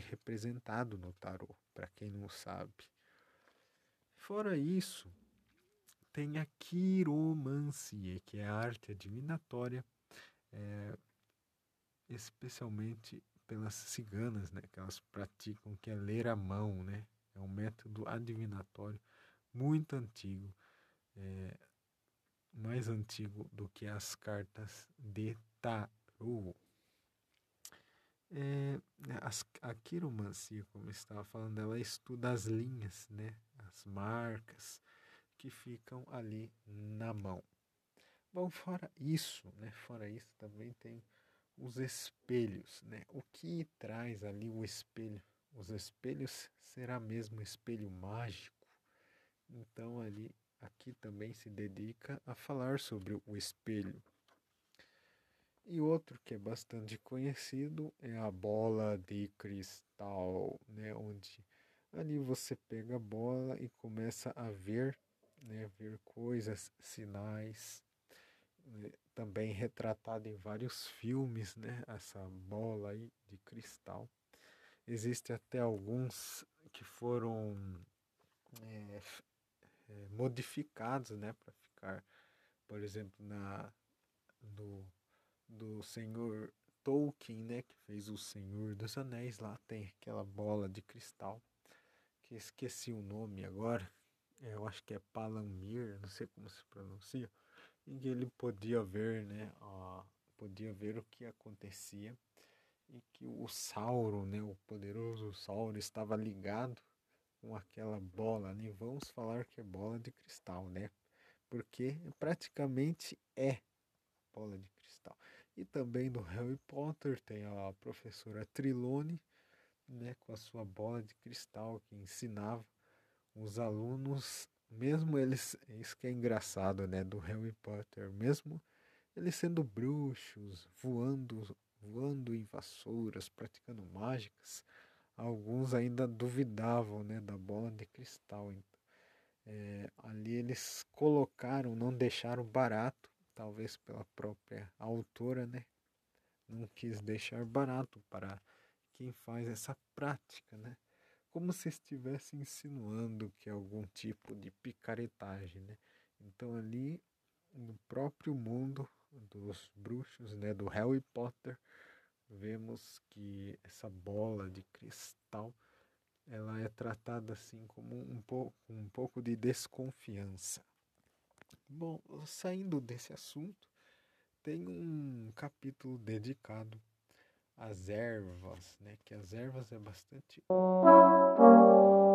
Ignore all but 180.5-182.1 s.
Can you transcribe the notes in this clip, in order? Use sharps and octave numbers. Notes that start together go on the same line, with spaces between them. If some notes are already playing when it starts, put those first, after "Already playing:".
Already playing: F#3
C#4 E4
G3 A#3 C#4